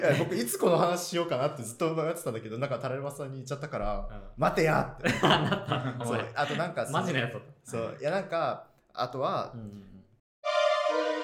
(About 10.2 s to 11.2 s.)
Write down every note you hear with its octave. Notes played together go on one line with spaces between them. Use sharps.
D5 D#5 F5 C6 D6
D#4 A#4 B4